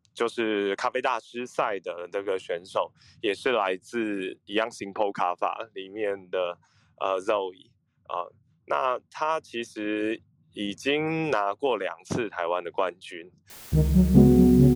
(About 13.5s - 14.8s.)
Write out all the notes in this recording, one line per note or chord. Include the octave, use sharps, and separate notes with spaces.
C#2 D#3
F#3
C#3 G#3 B3 F#4
F#3
C#3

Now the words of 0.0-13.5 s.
就是咖啡大师赛的这个选手，也是来自一样 Simple 卡法里面的 呃 Zoe 啊。那他其实。已经拿过两次台湾的冠军，